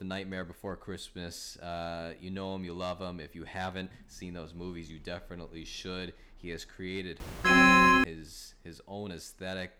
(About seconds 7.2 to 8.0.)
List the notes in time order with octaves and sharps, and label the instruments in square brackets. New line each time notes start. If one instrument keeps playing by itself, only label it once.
[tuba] F#3 [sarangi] C4 [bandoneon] C6 E6 [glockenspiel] G#6 D#7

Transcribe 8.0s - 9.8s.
his his own aesthetic,